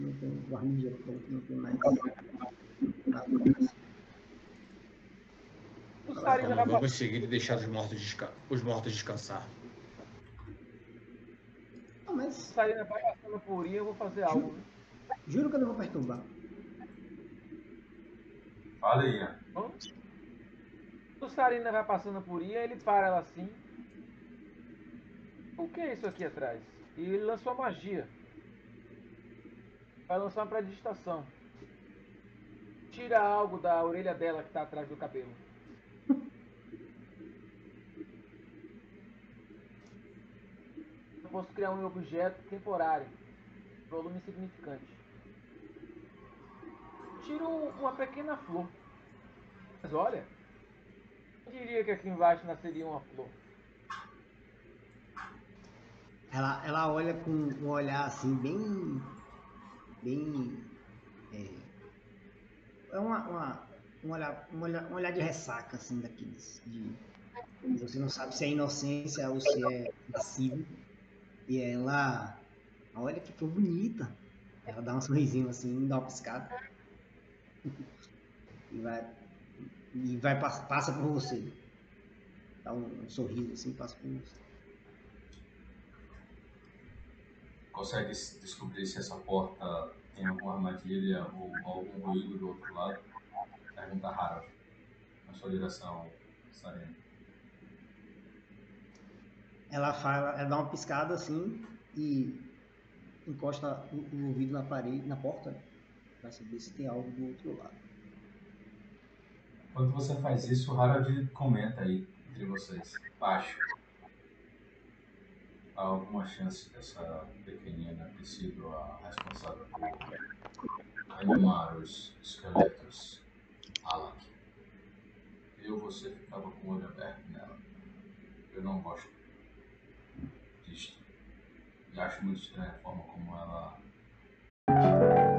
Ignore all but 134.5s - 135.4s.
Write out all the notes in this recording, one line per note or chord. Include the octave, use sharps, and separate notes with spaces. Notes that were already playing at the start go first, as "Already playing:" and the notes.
C#3 G5
F#5
F#3 E5
D5
A3 B4
F#5
G5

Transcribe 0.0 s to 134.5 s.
não tem. O Armídia falou que não tem mais. nada. O Sarina vai Vamos, vamos seguir e deixar os mortos, desca os mortos descansar. Ah, mas Sarina vai passando por aí, eu vou fazer algo. né? juro que eu não vou perturbar. Fala aí, Ian. O Sarina vai passando por Ian, ele para ela assim. O que é isso aqui atrás? E ele lançou a magia. Vai lançar uma predistação. Tira algo da orelha dela que tá atrás do cabelo. Eu posso criar um objeto temporário. Volume insignificante. Tiro uma pequena flor. Mas olha, diria que aqui embaixo nasceria uma flor. Ela, ela olha com um olhar assim, bem. bem. É, é uma, uma, um, olhar, um, olhar, um olhar de ressaca, assim, daqueles. De, você não sabe se é inocência ou se é passivo. E ela. Olha que flor bonita. Ela dá um sorrisinho assim, dá uma piscada. E vai. E vai, passa, por você. Dá um, um sorriso assim, passa por você. Consegue descobrir se essa porta tem alguma armadilha ou algum ruído do outro lado? Pergunta Harold. Na sua direção, Sarena. Ela fala, ela dá uma piscada assim e encosta o, o ouvido na parede, na porta, pra saber se tem algo do outro lado. Quando você faz isso, o Harold comenta aí entre vocês, baixo. Há alguma chance dessa pequenina ter sido a responsável por animar os esqueletos Alak. Eu, você ficava com o olho aberto nela. Eu não gosto disto. E acho muito estranha a forma como ela